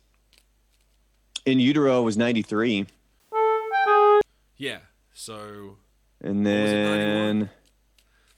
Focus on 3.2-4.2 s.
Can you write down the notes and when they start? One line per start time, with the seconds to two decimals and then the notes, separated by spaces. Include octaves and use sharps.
3.34 A4
3.72 G5
3.86 G#4